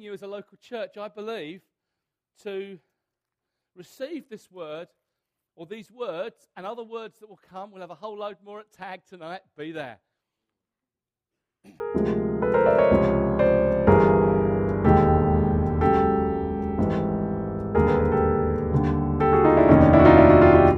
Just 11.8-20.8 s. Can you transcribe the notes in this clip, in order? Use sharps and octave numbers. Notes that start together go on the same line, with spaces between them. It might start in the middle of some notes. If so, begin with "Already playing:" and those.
Already playing: G#4 A#4
D2 C3 F3 G#3
A4 B4
A#4 C5
D5 E5
C#5 D#5
C#2 C3 F3
C5 D5
G1 G2 E3 G3 G#4 A#4
E1 D#2 D#3 G#3 G4 A4
C#2 C#3 F#3 G4 A4
G#1 G#2 E3 G3
E1 D#2 D3 G3 G#4 A#4
A4 B4
G#4 A#4
G4 A4
D#2 D3 G3
G4 A4
F#4 G#4
D#4 F4
D4 E4
F1 D#2 D#3 C#4 D#4
D4
D4 E4
F#4
D#4 F4
D4 E4
E4 F#4
F4 G4
F4 G4